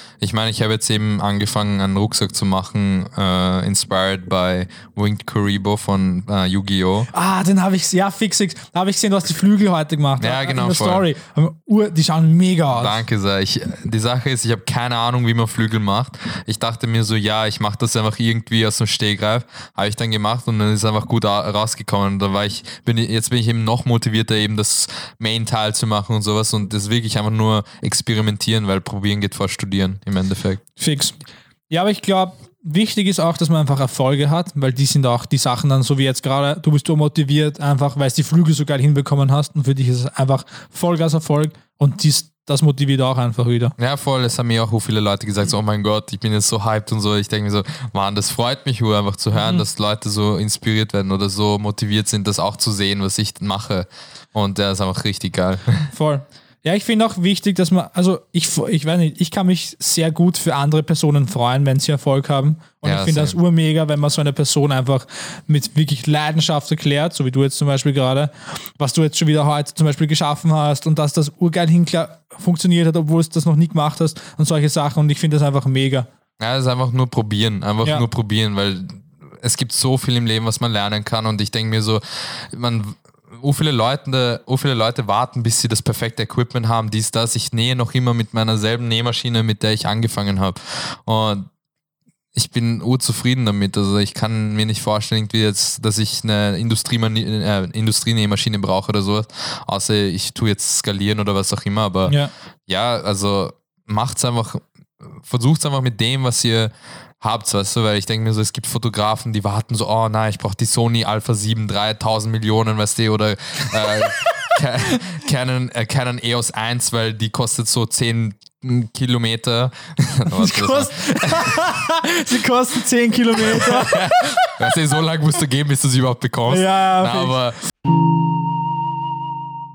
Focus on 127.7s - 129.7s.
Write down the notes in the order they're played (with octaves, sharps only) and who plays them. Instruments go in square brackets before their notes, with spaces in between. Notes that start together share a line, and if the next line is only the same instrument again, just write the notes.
[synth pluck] C#3 E3 [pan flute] A#5